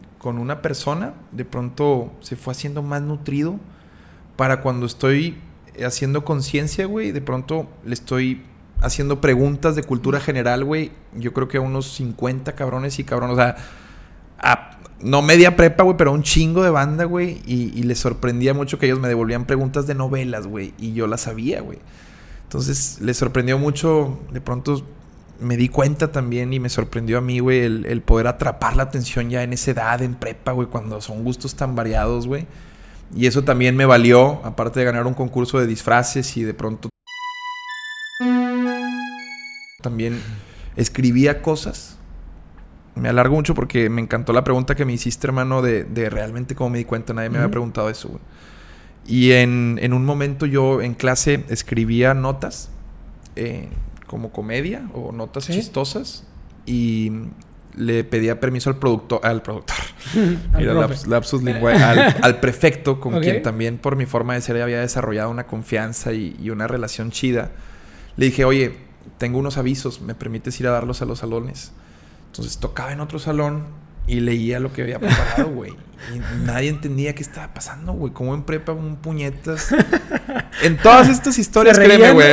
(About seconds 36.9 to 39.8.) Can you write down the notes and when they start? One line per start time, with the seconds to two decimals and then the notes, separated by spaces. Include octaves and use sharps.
37.07 B5
37.68 A6
38.20 B3
38.65 G#5
39.18 C#7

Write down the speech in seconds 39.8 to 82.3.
también escribía cosas. Me alargo mucho porque me encantó la pregunta que me hiciste, hermano, de, de realmente cómo me di cuenta. Nadie me había preguntado eso, güey. Y en, en, un momento yo en clase escribía notas eh, como comedia o notas chistosas y le pedía permiso al productor, al productor, al, lapsus, al, prefecto, con quien también por mi forma de ser había desarrollado una confianza y, y, una relación chida. Le dije, oye, tengo unos avisos, ¿me permites ir a darlos a los salones? Entonces tocaba en otro salón y leía lo que había preparado, güey. Y nadie entendía qué estaba pasando, güey. Como en prepa, un puñetas. En todas estas historias, créeme, güey.